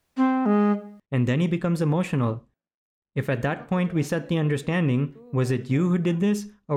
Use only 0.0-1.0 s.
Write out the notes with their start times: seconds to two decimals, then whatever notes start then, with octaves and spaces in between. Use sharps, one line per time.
0.17 C4
0.46 G#3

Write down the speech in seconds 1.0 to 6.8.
And then he becomes emotional. If at that point we set the understanding, was it you who did this, or